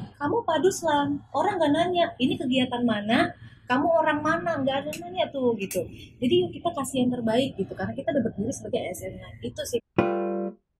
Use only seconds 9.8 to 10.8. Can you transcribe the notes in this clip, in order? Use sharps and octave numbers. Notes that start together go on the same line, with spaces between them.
G3 A3 F4 B4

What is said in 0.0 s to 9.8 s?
kamu padus lah orang gak nanya ini kegiatan mana kamu orang mana nggak ada nanya tuh gitu jadi yuk kita kasih yang terbaik gitu karena kita udah berdiri sebagai ASN itu sih